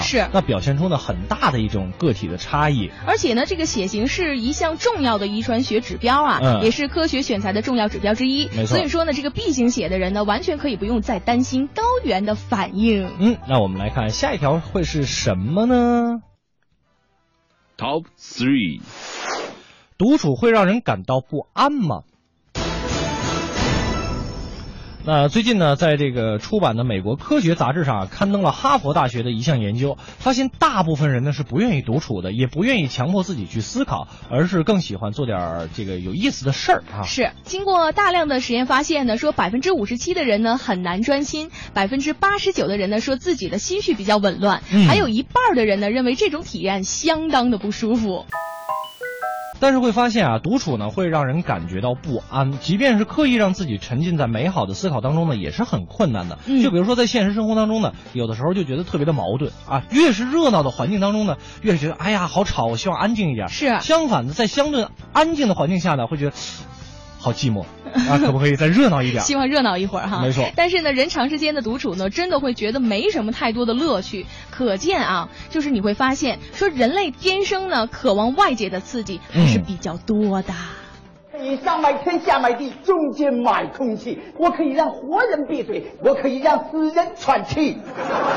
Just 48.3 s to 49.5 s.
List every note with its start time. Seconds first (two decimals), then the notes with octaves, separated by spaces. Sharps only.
48.32 E5 G#5 B5 D#6 A6
48.69 D#5 G5 B5 C6
48.84 F#7
49.01 B4 F#6 B6
49.22 D#5 F#5 E6 G6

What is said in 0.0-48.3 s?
是那表现现出呢很大的一种个体的差异。而且呢，这个血型是一项重要的遗传学指标啊，嗯也是科学选材的重要指标之一。没错所以说呢，这个 B 型血的人呢，完全可以不用再担心高原的反应。嗯，那我们来看下一条会是什么呢？Top three，独处会让人感到不安吗？那最近呢，在这个出版的美国科学杂志上啊刊登了哈佛大学的一项研究，发现大部分人呢是不愿意独处的，也不愿意强迫自己去思考，而是更喜欢做点儿这个有意思的事儿啊。是经过大量的实验发现呢，说百分之五十七的人呢很难专心，百分之八十九的人呢说自己的心绪比较紊乱，嗯还有一半的人呢认为这种体验相当的不舒服。